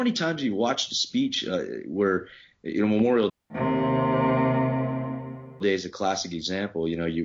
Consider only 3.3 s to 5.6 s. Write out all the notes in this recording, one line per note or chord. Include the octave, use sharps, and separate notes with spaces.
D#2 C3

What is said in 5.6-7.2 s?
Day is a classic example. You know, you,